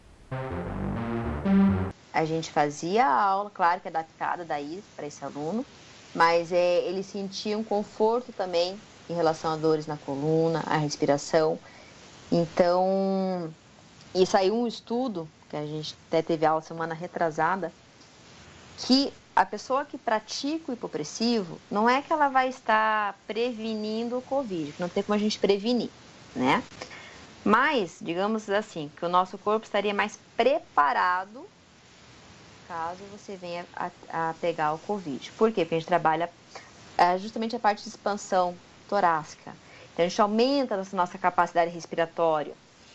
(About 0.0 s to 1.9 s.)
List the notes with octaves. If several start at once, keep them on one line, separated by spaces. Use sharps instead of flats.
C3
F2
G1
A#2
D2
G3
F#2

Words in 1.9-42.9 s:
A gente fazia a aula, claro que adaptada daí para esse aluno, mas é, ele sentia um conforto também em relação a dores na coluna, a respiração. Então, e saiu um estudo, que a gente até teve aula semana retrasada, que a pessoa que pratica o hipopressivo, não é que ela vai estar prevenindo o Covid, não tem como a gente prevenir, né? Mas, digamos assim, que o nosso corpo estaria mais preparado caso você venha a, a pegar o Covid. Por quê? Porque a gente trabalha é, justamente a parte de expansão torácica. Então, a gente aumenta a nossa capacidade respiratória,